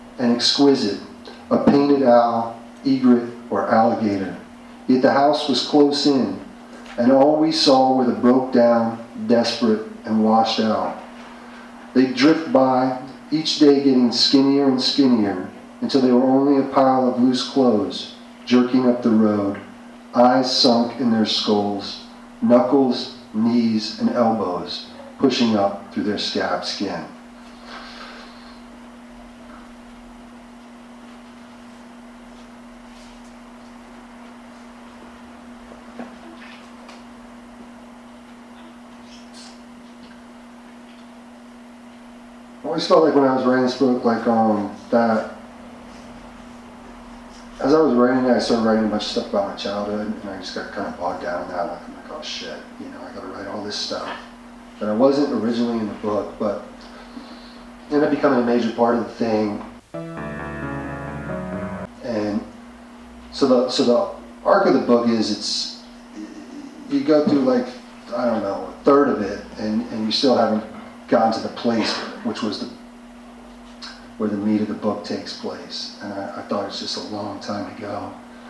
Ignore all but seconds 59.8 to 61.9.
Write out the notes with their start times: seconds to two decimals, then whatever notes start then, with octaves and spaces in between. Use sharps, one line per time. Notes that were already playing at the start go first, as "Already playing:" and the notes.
59.94 E3 D5 E5
60.17 D2
60.39 D2
60.62 C#3
60.85 C#3
61.07 D2
61.29 F#3 C#5 D#5
61.52 G2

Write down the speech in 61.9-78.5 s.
And so the so the arc of the book is it's you go through like I don't know a third of it, and and you still haven't gotten to the place which was the where the meat of the book takes place. And I, I thought it was just a long time to go.